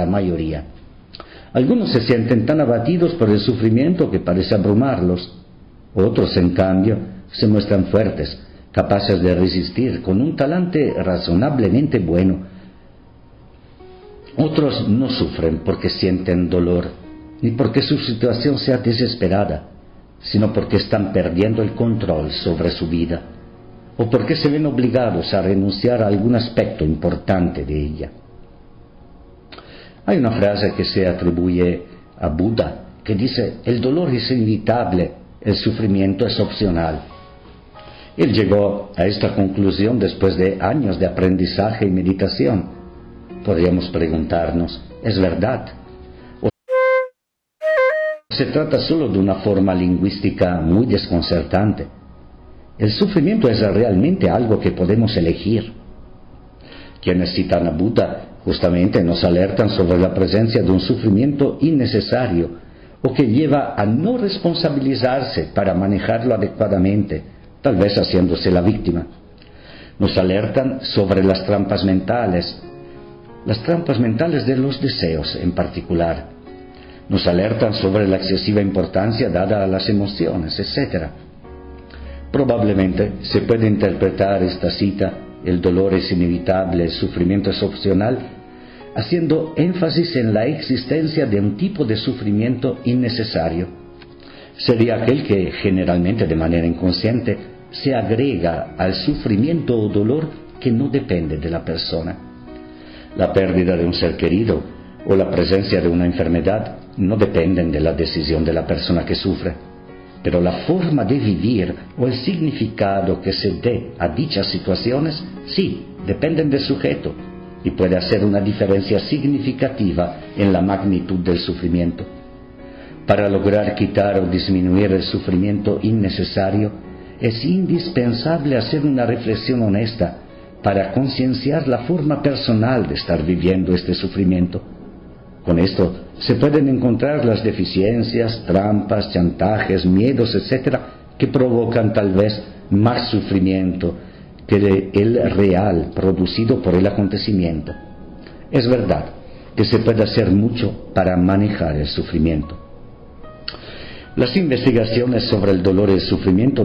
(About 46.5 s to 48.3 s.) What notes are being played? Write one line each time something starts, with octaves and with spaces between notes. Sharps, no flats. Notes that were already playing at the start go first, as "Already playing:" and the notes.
C5
D#5
C5
D#5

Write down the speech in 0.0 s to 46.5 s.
mayoría. Algunos se sienten tan abatidos por el sufrimiento que parece abrumarlos. Otros, en cambio, se muestran fuertes, capaces de resistir, con un talante razonablemente bueno. Otros no sufren porque sienten dolor, ni porque su situación sea desesperada, sino porque están perdiendo el control sobre su vida, o porque se ven obligados a renunciar a algún aspecto importante de ella. Hay una frase que se atribuye a Buda que dice, el dolor es inevitable el sufrimiento es opcional. Él llegó a esta conclusión después de años de aprendizaje y meditación. Podríamos preguntarnos, ¿es verdad? ¿O